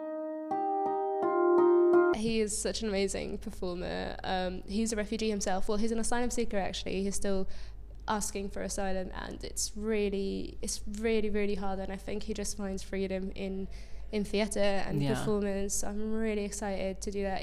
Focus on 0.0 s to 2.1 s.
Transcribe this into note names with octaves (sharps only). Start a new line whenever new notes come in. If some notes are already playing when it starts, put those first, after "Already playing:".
Already playing: D#4
G4
D#4
F4
D#4
F4